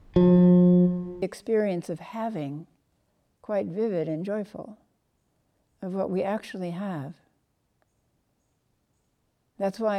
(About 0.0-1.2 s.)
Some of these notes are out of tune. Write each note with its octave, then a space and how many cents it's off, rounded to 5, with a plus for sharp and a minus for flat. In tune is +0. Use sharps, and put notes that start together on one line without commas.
F3 +40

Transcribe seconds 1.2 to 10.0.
experience of having quite vivid and joyful of what we actually have. That's why